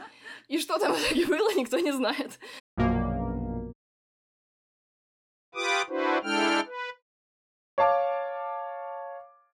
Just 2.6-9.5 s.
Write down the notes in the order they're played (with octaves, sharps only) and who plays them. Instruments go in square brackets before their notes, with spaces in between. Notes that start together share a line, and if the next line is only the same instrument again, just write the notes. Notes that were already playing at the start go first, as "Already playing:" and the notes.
[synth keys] A#1 F#2 B2 A#3
[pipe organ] F4 G4 B4 D6 D#6
D4 E4 F#4 B4 C5
G#3 D4 E4 A4 G5 F6
B4
[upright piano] C#5 F5 A5 D6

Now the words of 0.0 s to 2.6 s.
И что там в итоге было, никто не знает.